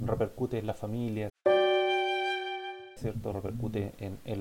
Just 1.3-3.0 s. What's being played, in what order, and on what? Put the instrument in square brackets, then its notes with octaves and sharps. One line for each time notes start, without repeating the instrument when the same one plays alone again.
[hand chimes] F#4 [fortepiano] D5 [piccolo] G5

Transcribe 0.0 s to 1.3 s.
repercute en la familia,